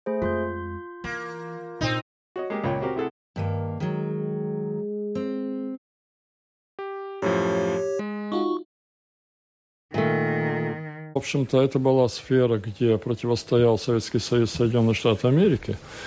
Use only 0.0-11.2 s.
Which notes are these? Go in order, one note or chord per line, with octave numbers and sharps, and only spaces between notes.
A3 G#4 C5
F2 G#3 F4 C6 G6
E3 A#3
A#2 C4 D4 D#4
F#4 C#5 D#5
G#3 A#3 G4
C#2 A#2 C#5 G5
C4 F#4 G4 A#4
C3 E4 G#4 A4 F#5
G2 D#3 A#3
D#3 F#3 G#3
C4
G4
F#2 A2 F3 G4 C#5
G#3
D#4 F4 F#4 C#6
A#2 D#3 A3